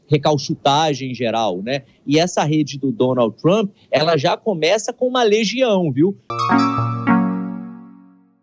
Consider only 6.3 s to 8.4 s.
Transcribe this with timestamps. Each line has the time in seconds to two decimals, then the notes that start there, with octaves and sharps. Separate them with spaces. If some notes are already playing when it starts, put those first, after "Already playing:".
Already playing: A#2 D6 E6
6.39 C#6 D#6
6.49 F#3 A#3 C#4
6.58 D6 E6
6.78 A#2
7.07 F#3 A#3 C#4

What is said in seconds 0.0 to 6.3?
recalchutagem geral, né? E essa rede do Donald Trump, ela já começa com uma legião, viu?